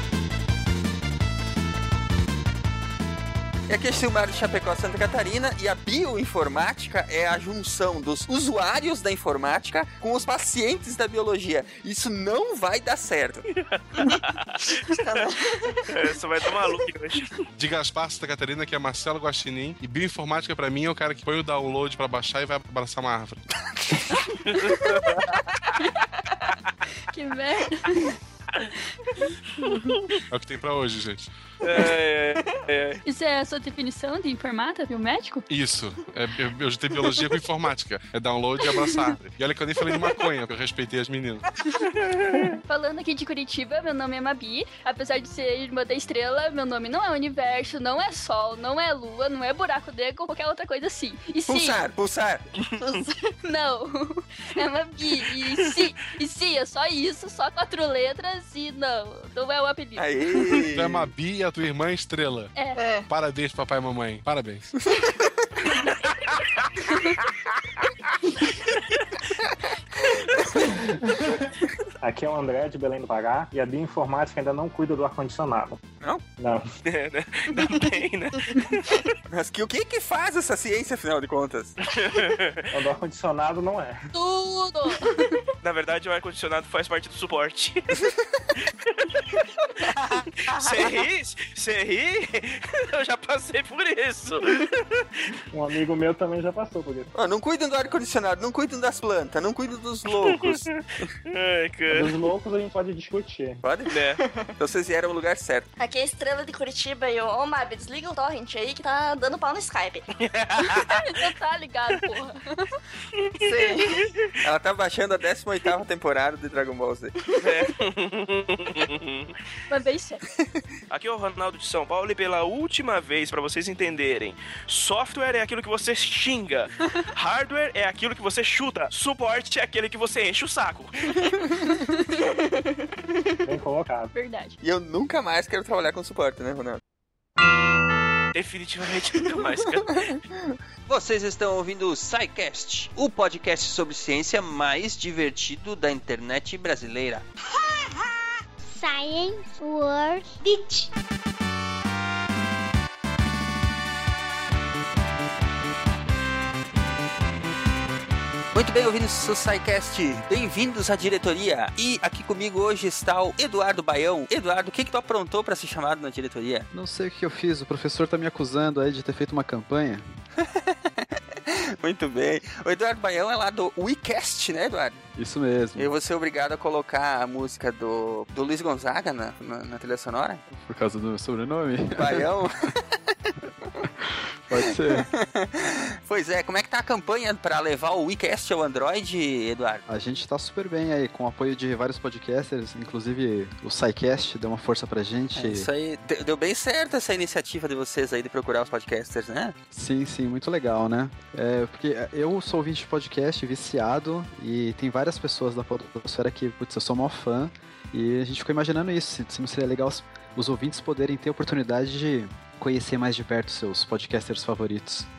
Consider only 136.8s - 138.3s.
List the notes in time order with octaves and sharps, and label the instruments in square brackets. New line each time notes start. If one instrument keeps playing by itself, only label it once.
[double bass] E2 [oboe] F4 [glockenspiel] D6 F6 F7 [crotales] B6 E7
[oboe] A4